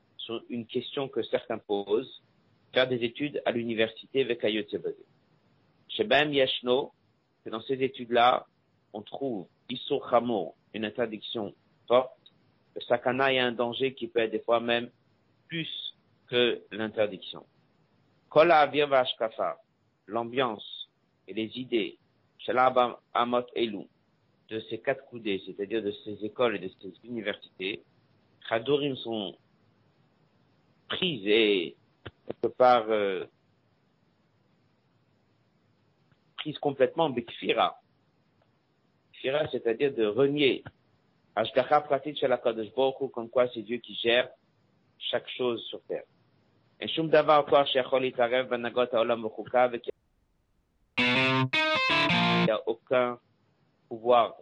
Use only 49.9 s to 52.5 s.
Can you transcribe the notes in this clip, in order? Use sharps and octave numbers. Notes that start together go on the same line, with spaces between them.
B2
C3
D#4
C5
D3 E4
F3 A#3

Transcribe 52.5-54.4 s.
n'y a aucun pouvoir,